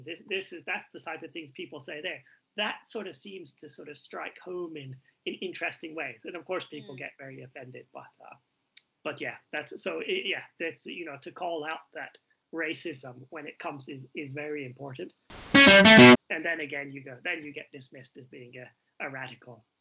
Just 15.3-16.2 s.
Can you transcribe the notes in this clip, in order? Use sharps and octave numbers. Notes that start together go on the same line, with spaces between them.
C#4
G3
A3
B2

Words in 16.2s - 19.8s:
And then again, you go then you get dismissed as being a, a radical.